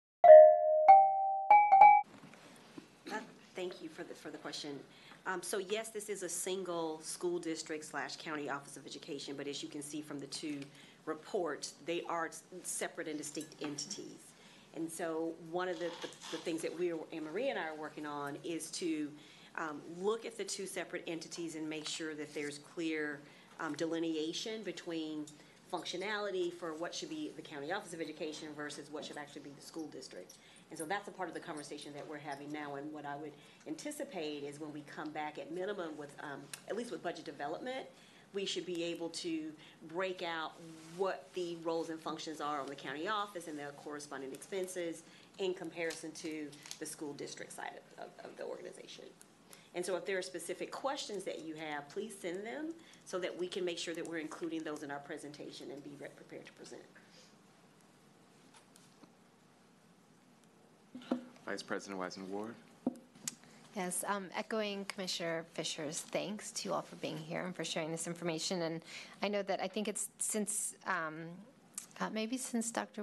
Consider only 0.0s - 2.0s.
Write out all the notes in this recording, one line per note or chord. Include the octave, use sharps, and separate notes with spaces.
F5
D#5
G5
G#5
G5
G#5